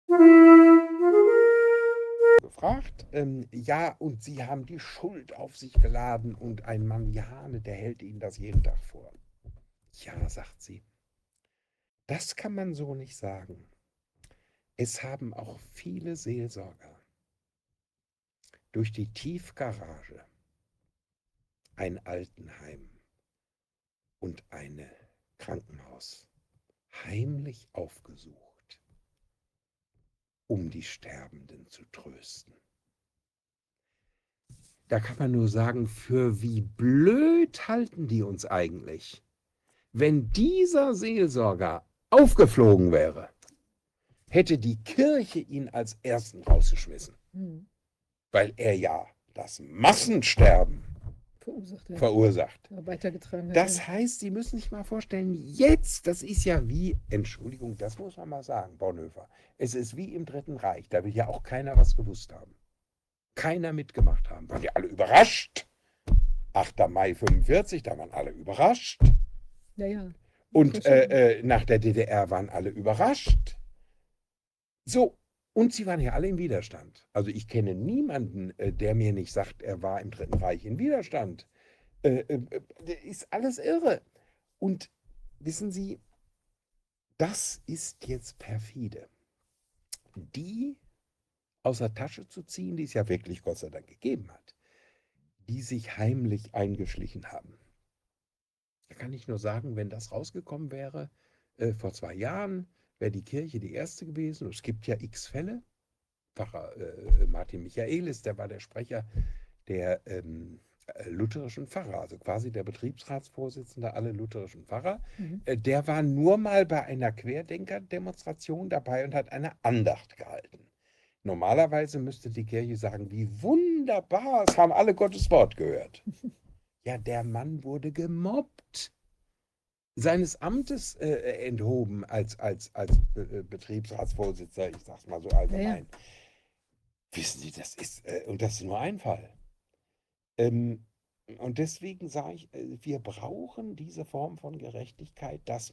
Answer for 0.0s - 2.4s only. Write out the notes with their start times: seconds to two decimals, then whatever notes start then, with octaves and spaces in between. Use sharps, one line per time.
0.09 F4
0.18 E4
0.99 F4
1.12 G#4
1.26 A#4
2.20 A#4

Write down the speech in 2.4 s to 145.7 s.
gefragt, ähm, ja, und Sie haben die Schuld auf sich geladen und ein Mann Hane, der hält Ihnen das jeden Tag vor. Ja, sagt sie, das kann man so nicht sagen. Es haben auch viele Seelsorger durch die Tiefgarage ein Altenheim und ein Krankenhaus heimlich aufgesucht, um die Sterbenden zu trösten. Da kann man nur sagen, für wie blöd halten die uns eigentlich, wenn dieser Seelsorger aufgeflogen wäre, hätte die Kirche ihn als Ersten rausgeschmissen, Mhm. weil er ja das Massensterben Verursacht, ja. verursacht. Weitergetragen. Das ja. heißt, Sie müssen sich mal vorstellen, jetzt, das ist ja wie, Entschuldigung, das muss man mal sagen, Bonhoeffer, es ist wie im Dritten Reich, da will ja auch keiner was gewusst haben. Keiner mitgemacht haben, waren ja alle überrascht. 8. Mai 45, da waren alle überrascht. Ja, ja. Und äh, äh, nach der DDR waren alle überrascht. So, und sie waren ja alle im Widerstand. Also ich kenne niemanden, äh, der mir nicht sagt, er war im Dritten Reich in Widerstand. Äh, äh, ist alles irre. Und wissen Sie, das ist jetzt perfide. Die aus der Tasche zu ziehen, die es ja wirklich Gott sei Dank gegeben hat, die sich heimlich eingeschlichen haben. Da kann ich nur sagen, wenn das rausgekommen wäre, vor zwei Jahren, wäre die Kirche die erste gewesen. Es gibt ja x Fälle. Pfarrer äh, Martin Michaelis, der war der Sprecher der ähm, äh, lutherischen Pfarrer, also quasi der Betriebsratsvorsitzende aller lutherischen Pfarrer. Mhm. Äh, der war nur mal bei einer Querdenker-Demonstration dabei und hat eine Andacht gehalten. Normalerweise müsste die Kirche sagen, wie wunderbar, es haben alle Gottes Wort gehört. Ja, der Mann wurde gemobbt, seines Amtes äh, enthoben als, als, als äh, Betriebsratsvorsitzender, ich sag's mal so allgemein. Wissen Sie, das ist, äh, und das ist nur ein Fall. Ähm, Und deswegen sage ich, äh, wir brauchen diese Form von Gerechtigkeit. Das